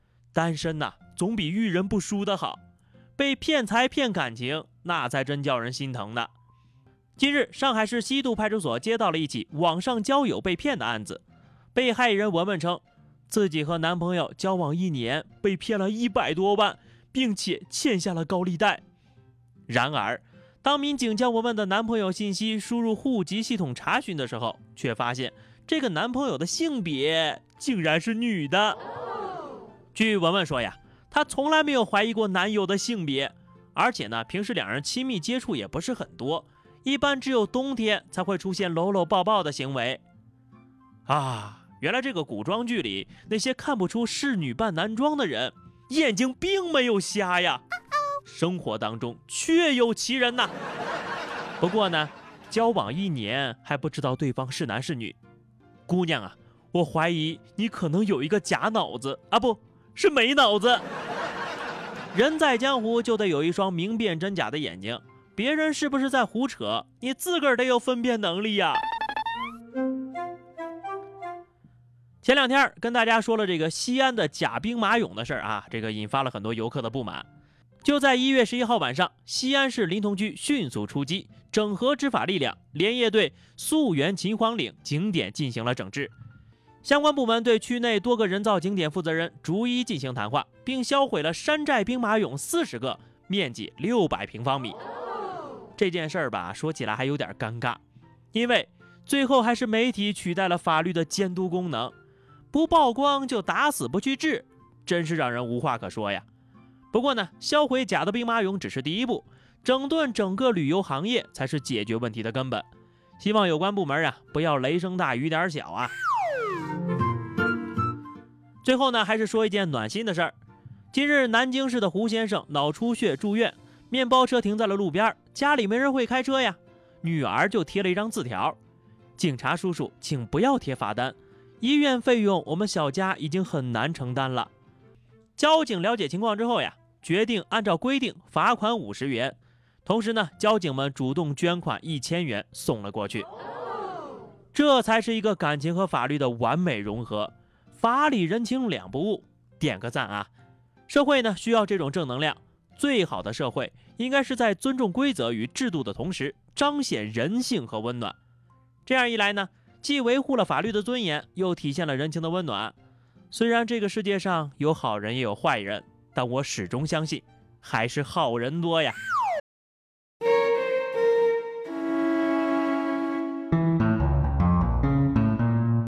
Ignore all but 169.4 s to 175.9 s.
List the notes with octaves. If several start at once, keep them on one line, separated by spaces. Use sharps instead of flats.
A#4 C#5
C5
A#4
C#4 E4
E3
A2
C#2
C#2
F2
A#1
C#3
A2
A#2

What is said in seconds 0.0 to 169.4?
单身呐，总比遇人不淑的好。被骗财骗感情，那才真叫人心疼呢。近日，上海市西渡派出所接到了一起网上交友被骗的案子。被害人文文称，自己和男朋友交往一年，被骗了一百多万，并且欠下了高利贷。然而，当民警将文文的男朋友信息输入户籍系统查询的时候，却发现这个男朋友的性别竟然是女的。据文文说呀，她从来没有怀疑过男友的性别，而且呢，平时两人亲密接触也不是很多。一般只有冬天才会出现搂搂抱抱的行为啊！原来这个古装剧里那些看不出是女扮男装的人，眼睛并没有瞎呀，生活当中确有其人呐。不过呢，交往一年还不知道对方是男是女，姑娘啊，我怀疑你可能有一个假脑子啊，不是没脑子。人在江湖就得有一双明辨真假的眼睛。别人是不是在胡扯？你自个儿得有分辨能力呀！前两天跟大家说了这个西安的假兵马俑的事儿啊，这个引发了很多游客的不满。就在一月十一号晚上，西安市临潼区迅速出击，整合执法力量，连夜对溯源秦皇岭景点进行了整治。相关部门对区内多个人造景点负责人逐一进行谈话，并销毁了山寨兵马俑四十个，面积六百平方米。这件事儿吧，说起来还有点尴尬，因为最后还是媒体取代了法律的监督功能，不曝光就打死不去治，真是让人无话可说呀。不过呢，销毁假的兵马俑只是第一步，整顿整个旅游行业才是解决问题的根本。希望有关部门啊，不要雷声大雨点小啊。最后呢，还是说一件暖心的事儿。今日南京市的胡先生脑出血住院，面包车停在了路边，家里没人会开车呀，女儿就贴了一张字条：“警察叔叔，请不要贴罚单，医院费用我们小家已经很难承担了。”交警了解情况之后呀，决定按照规定罚款五十元。同时呢，交警们主动捐款一千元送了过去。这才是一个感情和法律的完美融合，法理人情两不误，点个赞啊！社会呢需要这种正能量。最好的社会应该是在尊重规则与制度的同时，彰显人性和温暖。这样一来呢，既维护了法律的尊严，又体现了人情的温暖。虽然这个世界上有好人也有坏人，但我始终相信还是好人多呀。